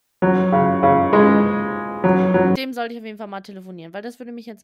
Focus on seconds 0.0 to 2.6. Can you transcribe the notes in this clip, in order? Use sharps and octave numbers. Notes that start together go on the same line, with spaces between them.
F#3
C#3
C#3
G#3
F#3
F#3